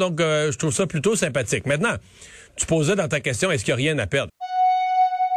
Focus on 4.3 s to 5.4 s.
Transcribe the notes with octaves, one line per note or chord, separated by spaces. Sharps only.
F#5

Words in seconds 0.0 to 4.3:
Donc, euh, je trouve ça plutôt sympathique. Maintenant, tu posais dans ta question, est-ce qu'il n'y a rien à perdre?